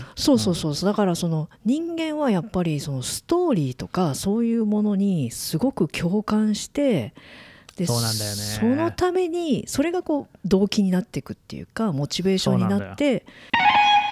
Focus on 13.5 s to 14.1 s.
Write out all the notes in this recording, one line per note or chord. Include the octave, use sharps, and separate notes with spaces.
A#5
F#5
G#5
C6
G#5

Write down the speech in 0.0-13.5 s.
んそうそうそうそう。だからその人間はやっぱりそのストーリーとかそういうものにすごく共感してでそうなんだよね。そのためにそれがこう動機になっていくっていうかモチベーションになって